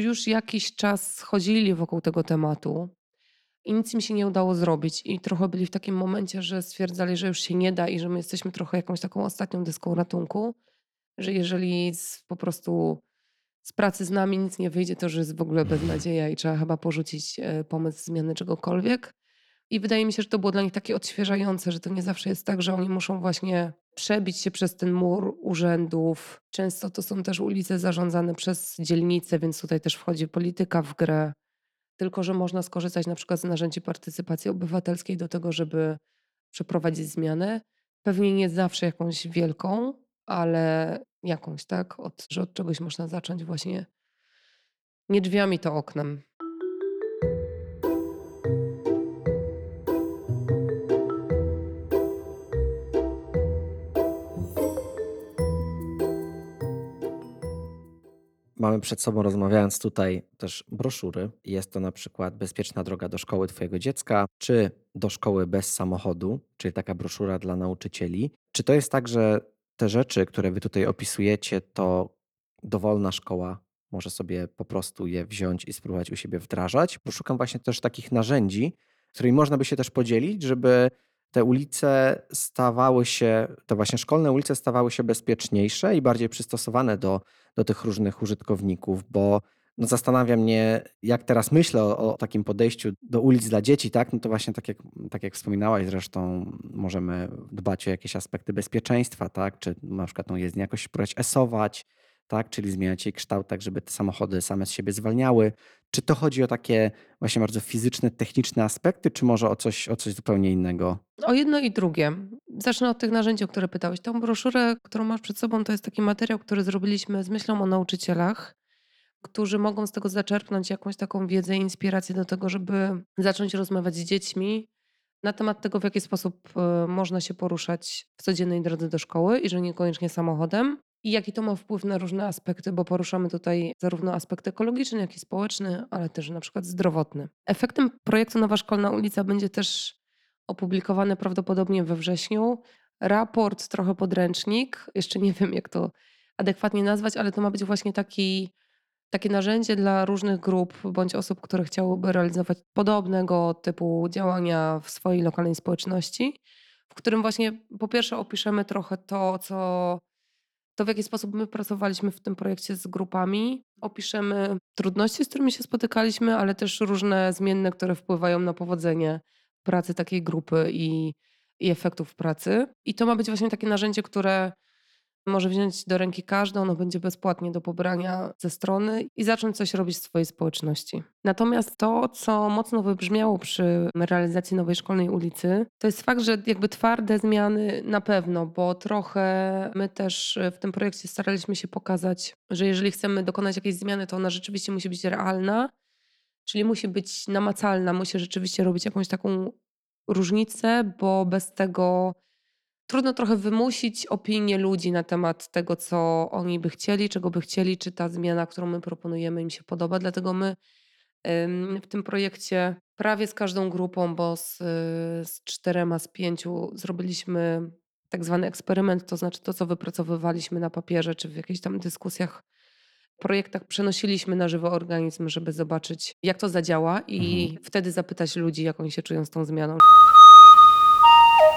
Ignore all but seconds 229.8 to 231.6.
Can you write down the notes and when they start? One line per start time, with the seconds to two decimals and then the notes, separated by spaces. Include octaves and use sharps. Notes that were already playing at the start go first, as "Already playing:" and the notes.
Already playing: D#6
230.08 E6
230.13 D#6
230.57 D#6
231.03 A#5
231.39 D#5